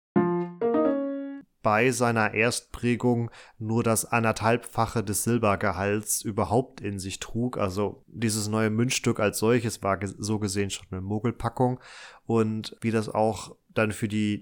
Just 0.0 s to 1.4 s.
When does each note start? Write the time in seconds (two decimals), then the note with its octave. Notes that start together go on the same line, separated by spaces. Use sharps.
0.16 F3
0.61 A#3
0.74 D#4
0.85 C#4